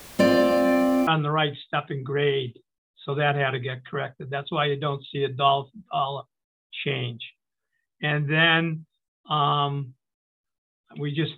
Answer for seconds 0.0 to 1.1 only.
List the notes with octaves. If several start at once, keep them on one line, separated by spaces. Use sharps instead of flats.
C4 F4 D5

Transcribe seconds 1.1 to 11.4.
on the right stepping grade. So that had to get corrected. That's why you don't see a dollar dollar change. And then um, we just